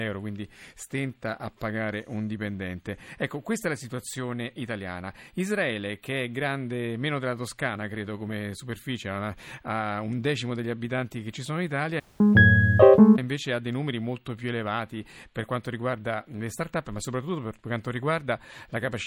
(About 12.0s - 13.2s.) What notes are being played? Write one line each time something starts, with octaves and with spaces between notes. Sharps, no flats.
G#3
F#2 A2 G#6
G4 C5 C#5 D#5
G#3 A3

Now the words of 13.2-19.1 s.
invece ha dei numeri molto più elevati per quanto riguarda le start-up, ma soprattutto per quanto riguarda la capacità